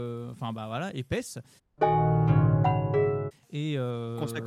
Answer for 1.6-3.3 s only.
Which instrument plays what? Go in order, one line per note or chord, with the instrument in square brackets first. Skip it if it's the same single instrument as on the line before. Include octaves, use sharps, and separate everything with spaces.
[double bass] A#1 D#3 [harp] F#4 [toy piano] A4 D#5 G#5
[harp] G#2 C#3 C#4
[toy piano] F#5 B5
[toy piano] G#4 [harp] E5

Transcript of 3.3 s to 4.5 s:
et euh,